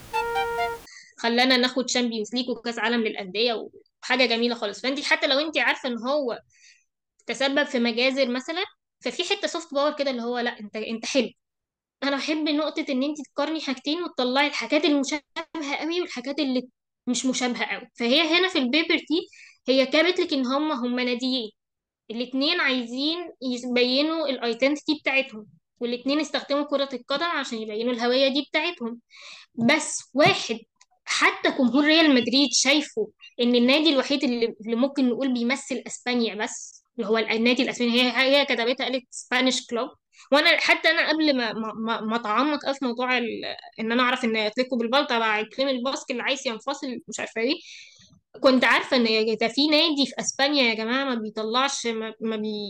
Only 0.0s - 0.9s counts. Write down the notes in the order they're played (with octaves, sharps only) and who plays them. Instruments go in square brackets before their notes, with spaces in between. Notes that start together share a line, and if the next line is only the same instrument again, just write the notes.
[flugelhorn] A#4 [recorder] A5
[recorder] G5
F5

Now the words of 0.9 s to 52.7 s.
خلانا ناخد Champions League وكأس عالم للأندية وحاجة جميلة خالص. فانت حتى لو انت عارفة إن هو تسبب في مجازر مثلا ففي حتة soft power كده اللي هو لا انت انت حلو. أنا بحب نقطة إن انت تقارني حاجتين وتطلعي الحاجات المشابهة قوي والحاجات اللي مش مشابهة قوي فهي هنا في ال paper دي هي جابت لك ان هم هم ناديين. الاتنين عايزين يبينوا ال identity بتاعتهم والاتنين استخدموا كرة القدم عشان يبينوا الهوية دي بتاعتهم. بس واحد حتى جمهور ريال مدريد شايفه إن النادي الوحيد اللي ممكن نقول بيمثل أسبانيا بس اللي هو النادي الأسباني. هي هي كتبتها قالت Spanish club وأنا حتى أنا قبل ما ما ما أتعمق قوي في موضوع إن أنا أعرف إن أتلتيكو بالبال تبع كريم الباسك اللي عايز ينفصل مش عارفة إيه. كنت عارفة إن ده في نادي في أسبانيا يا جماعة ما بيطلعش ما, ما, بي